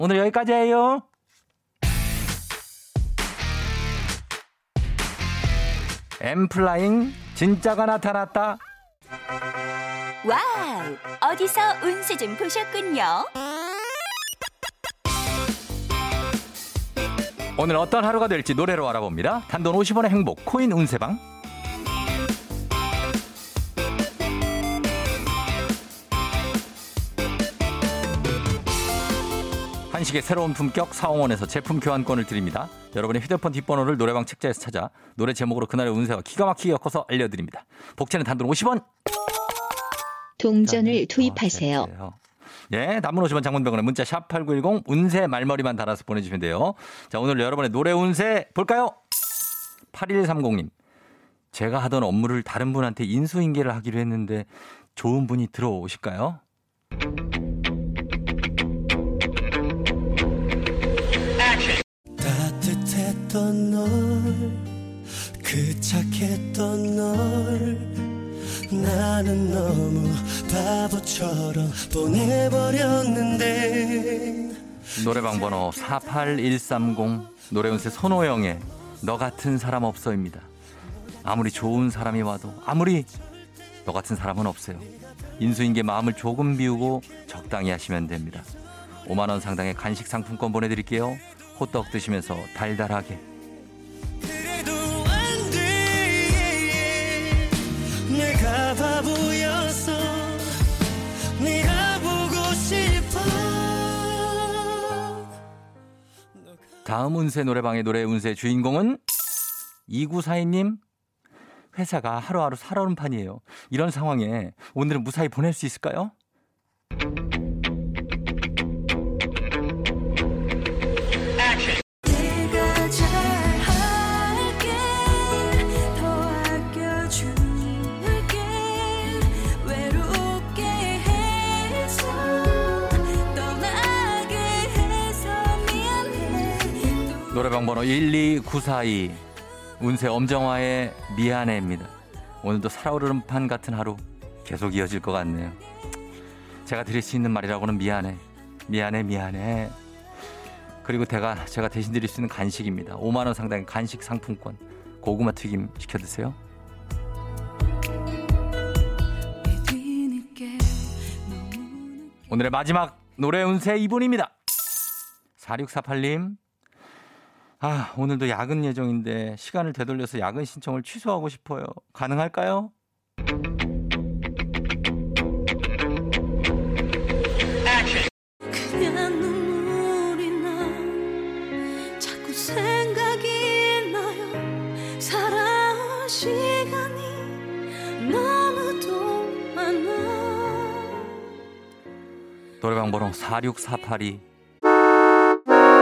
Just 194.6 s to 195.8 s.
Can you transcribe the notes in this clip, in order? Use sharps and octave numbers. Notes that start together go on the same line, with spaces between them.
D#4 F#4 A4
C4 D#4 F#4 A#4 C#5